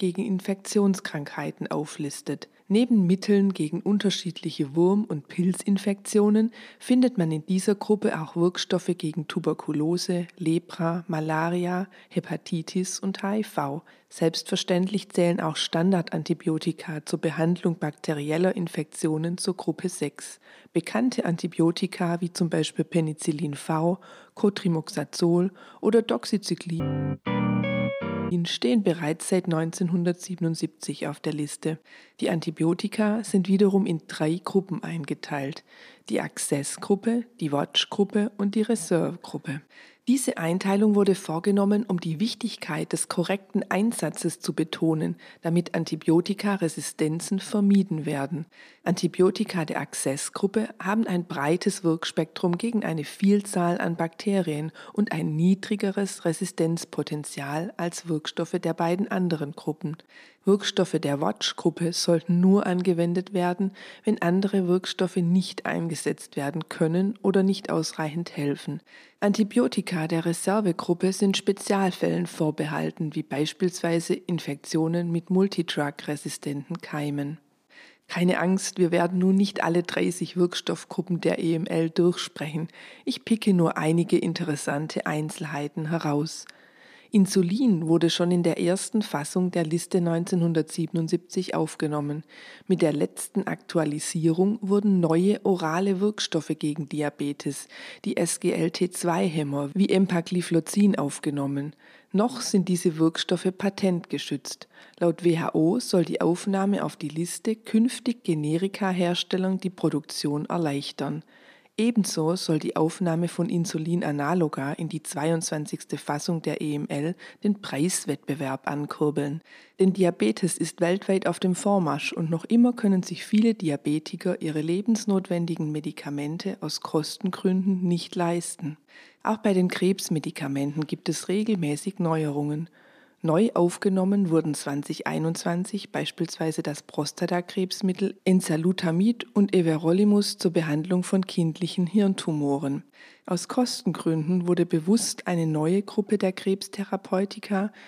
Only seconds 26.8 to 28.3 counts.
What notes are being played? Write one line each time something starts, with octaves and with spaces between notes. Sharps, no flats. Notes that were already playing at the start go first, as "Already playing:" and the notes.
Already playing: G2 D3 G3 C4
E2 B2 G3 A#3 D4 B4
C#5
G2 E3 G3 A#3